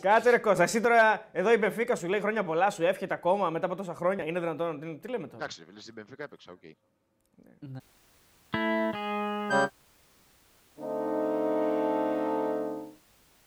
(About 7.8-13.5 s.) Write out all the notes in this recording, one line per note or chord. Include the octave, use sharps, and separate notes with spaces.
A3 E4
G#3 G#4
C#3 G3 G6
D3 A3 C4 D#4